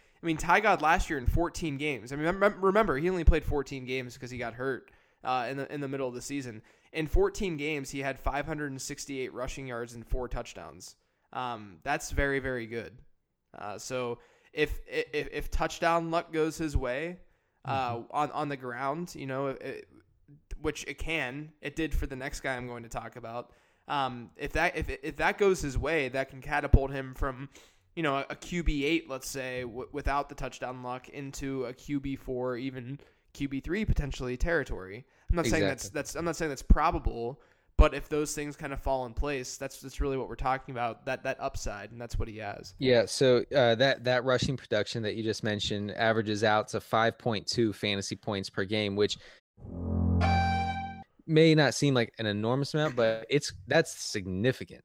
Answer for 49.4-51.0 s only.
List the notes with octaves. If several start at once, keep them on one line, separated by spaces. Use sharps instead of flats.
F1
G5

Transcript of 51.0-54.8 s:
may not seem like an enormous amount, but it's that's significant.